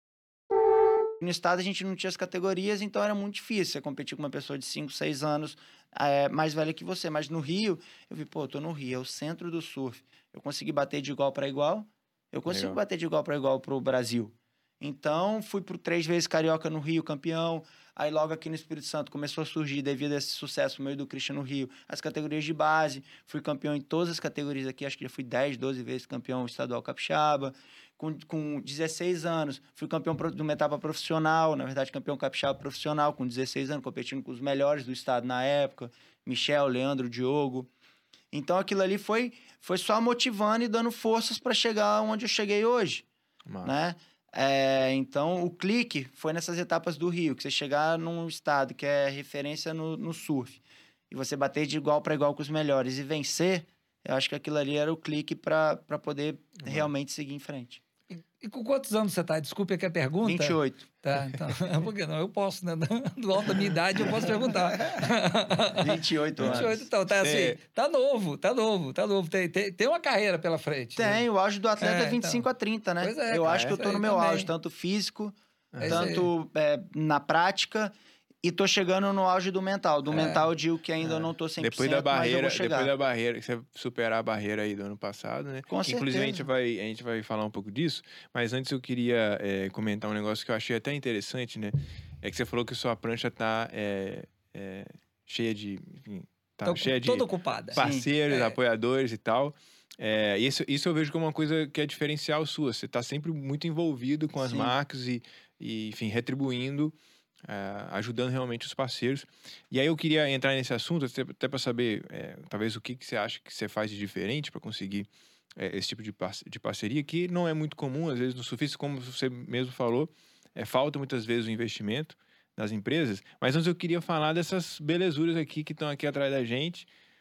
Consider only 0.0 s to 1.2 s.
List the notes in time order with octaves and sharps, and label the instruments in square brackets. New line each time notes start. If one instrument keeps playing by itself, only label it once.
[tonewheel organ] G4 [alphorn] A4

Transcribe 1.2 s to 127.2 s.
no estado a gente não tinha as categorias, então era muito difícil você competir com uma pessoa de 5, 6 anos é, mais velha que você. Mas no Rio, eu vi, pô, eu tô no Rio, é o centro do surf. Eu consegui bater de igual para igual. Eu consigo Legal. bater de igual para igual pro Brasil. Então, fui por três vezes carioca no Rio, campeão. Aí, logo aqui no Espírito Santo, começou a surgir, devido a esse sucesso meu e do Christian no Rio, as categorias de base. Fui campeão em todas as categorias aqui, acho que já fui 10, 12 vezes campeão estadual capixaba. Com, com 16 anos, fui campeão de uma etapa profissional, na verdade, campeão capixaba profissional, com 16 anos, competindo com os melhores do estado na época: Michel, Leandro, Diogo. Então, aquilo ali foi, foi só motivando e dando forças para chegar onde eu cheguei hoje né? É, então, o clique foi nessas etapas do Rio, que você chegar num estado que é referência no, no surf e você bater de igual para igual com os melhores e vencer, eu acho que aquilo ali era o clique para poder realmente seguir em frente. E, com quantos anos você tá? Desculpe aqui a pergunta. 28. Tá, então. Por que não? Eu posso, né? Do alto da minha idade, eu posso perguntar. 28 anos. 28, então, tá assim, É. tá novo, tá novo, tá novo. Tem, tem, tem uma carreira pela frente. né? Tem, o auge do atleta É, é, 25 a 30, né? Pois é, eu cara, acho que eu tô no meu também. auge, tanto físico, É tanto é, na prática, e tô chegando no auge do mental. Do É. mental, digo que ainda eu não tô 100%, Depois da mas eu barreira, vou chegar. depois da barreira, que você superar a barreira aí do ano passado, né? Com Inclusive a gente, certeza. vai, a gente vai falar um pouco disso, mas antes eu queria é, comentar um negócio que eu achei até interessante, né? É que você falou que sua prancha tá é, é, cheia de. Enfim, tá Tô cheia de toda ocupada. parceiros, É. apoiadores e tal. É, isso, isso eu vejo como uma coisa que é diferencial sua. Você está sempre muito envolvido com as Sim. marcas e, e, enfim, retribuindo, é, ajudando realmente os parceiros. E aí eu queria entrar nesse assunto, até, até para saber, é, talvez, o que, que você acha que você faz de diferente para conseguir é, esse tipo de, parce- de parceria, que não é muito comum, às vezes, no surfista, como você mesmo falou, é, falta muitas vezes o investimento das empresas. Mas antes eu queria falar dessas belezuras aqui que estão aqui atrás da gente.